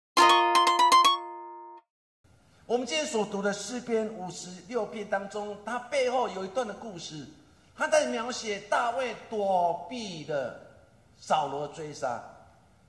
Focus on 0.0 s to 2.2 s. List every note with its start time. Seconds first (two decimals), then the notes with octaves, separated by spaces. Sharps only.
0.17 F4 A#4 D#5 C6
0.29 C#6
0.55 C6
0.67 C6
0.79 B5
0.92 C6
1.04 C#6